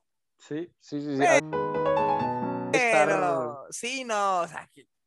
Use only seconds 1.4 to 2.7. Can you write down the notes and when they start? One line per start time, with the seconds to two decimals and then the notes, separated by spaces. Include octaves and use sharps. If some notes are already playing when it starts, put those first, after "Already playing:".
Already playing: D#3
1.52 G#3 B3 B4
1.74 D#3 B4
1.86 C#5
1.97 G#3 B3 A5
2.09 G#5
2.19 B2 A5
2.42 F#3 C#4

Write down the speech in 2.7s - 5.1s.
Pero, sí, no, o sea,